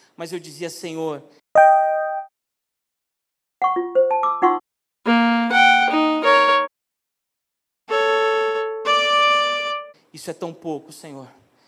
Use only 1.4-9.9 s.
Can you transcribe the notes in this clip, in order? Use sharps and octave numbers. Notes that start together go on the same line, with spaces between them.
D#5 G5
F#5 C#6
F4
C5
A5
D6 E6
D#4 F4 F#5 C6 C#6 E6
A#3
F#5 G5
D#4
A#4 C#5
A4 C#5
D5 D6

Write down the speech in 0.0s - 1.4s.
Mas eu dizia, Senhor,